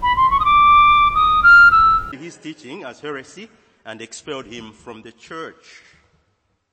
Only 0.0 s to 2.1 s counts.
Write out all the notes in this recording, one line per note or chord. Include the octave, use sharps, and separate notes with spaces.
B5
C6
C#6
D#6
D6
D#6
F6
E6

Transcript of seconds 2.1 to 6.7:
his teaching as heresy and expelled him from the church.